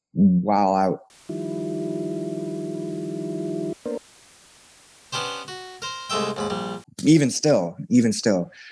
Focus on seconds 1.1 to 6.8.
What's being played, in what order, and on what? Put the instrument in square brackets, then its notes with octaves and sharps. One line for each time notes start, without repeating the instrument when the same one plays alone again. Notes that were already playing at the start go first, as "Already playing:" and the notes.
[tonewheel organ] D#3 F3 G3 E4
A#3 B3 D4 A#4 C5
[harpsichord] B3 C#4 D4 G4 C5
F#4
A#4 C5
C2 G#3 A3 E5 G5
D#2 G#2 B5
A#1 G3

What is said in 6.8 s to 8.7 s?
even still, even still,